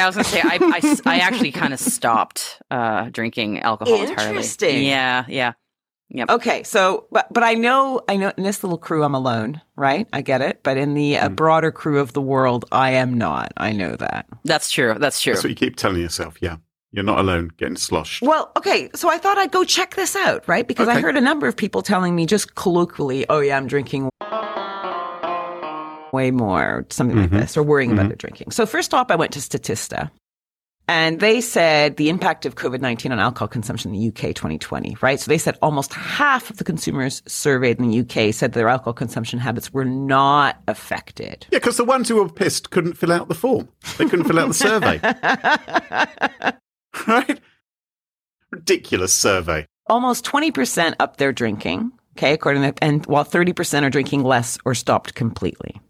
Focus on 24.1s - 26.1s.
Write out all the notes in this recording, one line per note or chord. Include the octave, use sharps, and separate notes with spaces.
G#3
A3
G#3
G3
F#3
F3
E3
F3
D#3